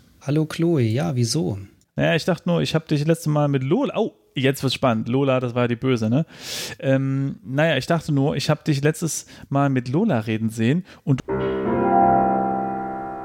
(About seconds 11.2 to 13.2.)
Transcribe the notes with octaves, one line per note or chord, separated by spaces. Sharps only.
C2 G4
C3 G3 A#3 F4
G5
F5
C2 E5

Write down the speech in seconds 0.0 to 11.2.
Hallo Chloe, ja, wieso? Naja, ich dachte nur, ich habe dich letzte Mal mit Lola. Oh, jetzt wird's spannend. Lola, das war ja die Böse, ne? Ähm, naja, ich dachte nur, ich habe dich letztes Mal mit Lola reden sehen und